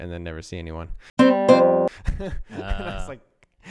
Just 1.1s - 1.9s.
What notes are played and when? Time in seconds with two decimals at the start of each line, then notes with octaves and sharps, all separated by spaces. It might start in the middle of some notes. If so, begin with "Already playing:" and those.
1.19 G3 C4 C5
1.49 F2 C4 C5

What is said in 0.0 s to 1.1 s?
and then never see anyone.